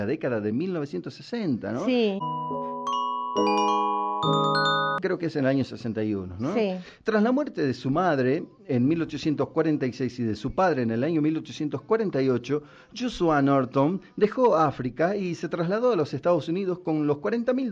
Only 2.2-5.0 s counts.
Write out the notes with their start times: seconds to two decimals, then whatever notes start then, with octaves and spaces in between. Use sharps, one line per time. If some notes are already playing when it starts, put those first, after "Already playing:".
Already playing: D#3 B3 D#4 B5
2.50 B3 G#4 C#5
2.87 C#6
2.93 B5
3.35 G#3 D#4 B4 D#5 B5
3.47 G#5
3.58 B5
3.68 C#6
4.23 D#3 G#3 C#4 D#6
4.33 D#6
4.44 D#6
4.55 F#6
4.65 D#6